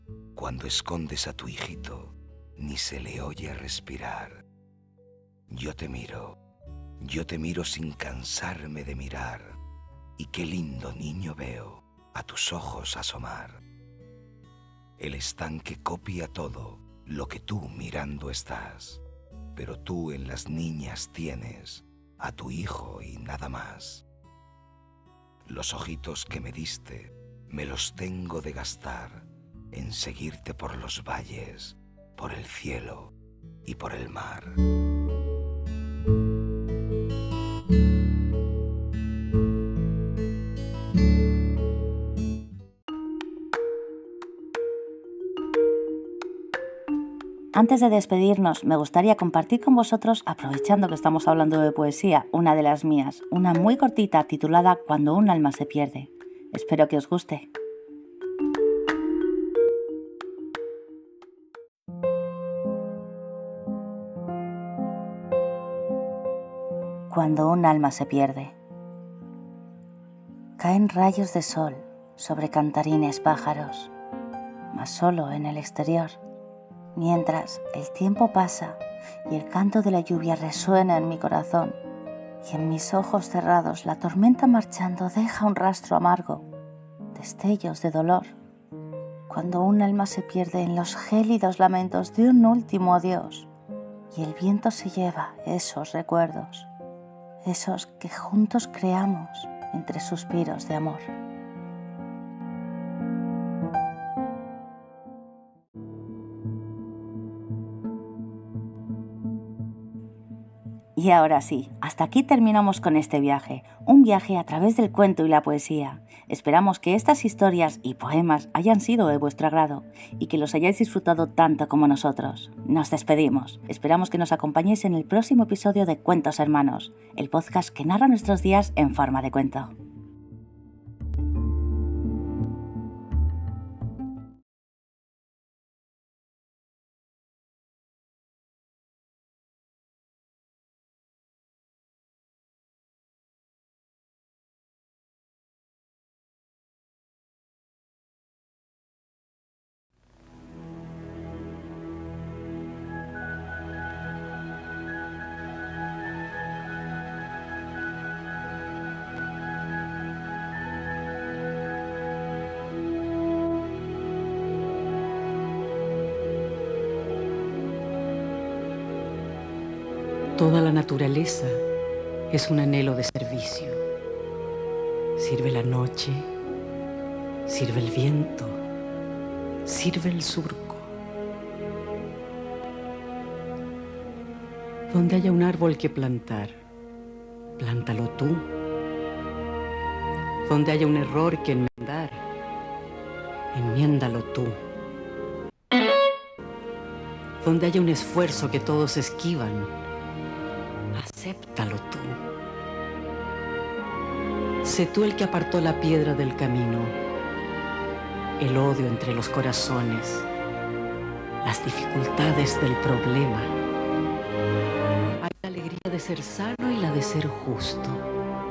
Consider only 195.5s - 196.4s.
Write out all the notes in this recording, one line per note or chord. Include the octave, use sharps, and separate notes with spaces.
B3
A3
C#5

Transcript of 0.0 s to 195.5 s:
Cuando escondes a tu hijito, ni se le oye respirar. Yo te miro, yo te miro sin cansarme de mirar, y qué lindo niño veo a tus ojos asomar. El estanque copia todo lo que tú mirando estás, pero tú en las niñas tienes a tu hijo y nada más. Los ojitos que me diste me los tengo de gastar en seguirte por los valles, por el cielo y por el mar. Antes de despedirnos, me gustaría compartir con vosotros, aprovechando que estamos hablando de poesía, una de las mías, una muy cortita titulada Cuando un alma se pierde. Espero que os guste. Cuando un alma se pierde. Caen rayos de sol sobre cantarines pájaros, mas solo en el exterior mientras el tiempo pasa y el canto de la lluvia resuena en mi corazón y en mis ojos cerrados la tormenta marchando deja un rastro amargo, destellos de dolor, cuando un alma se pierde en los gélidos lamentos de un último adiós y el viento se lleva esos recuerdos, esos que juntos creamos entre suspiros de amor. Y ahora sí, hasta aquí terminamos con este viaje, un viaje a través del cuento y la poesía. Esperamos que estas historias y poemas hayan sido de vuestro agrado y que los hayáis disfrutado tanto como nosotros. Nos despedimos. Esperamos que nos acompañéis en el próximo episodio de Cuentos Hermanos, el podcast que narra nuestros días en forma de cuento. La naturaleza es un anhelo de servicio. Sirve la noche, sirve el viento, sirve el surco. Donde haya un árbol que plantar, plántalo tú. Donde haya un error que enmendar, enmiéndalo tú.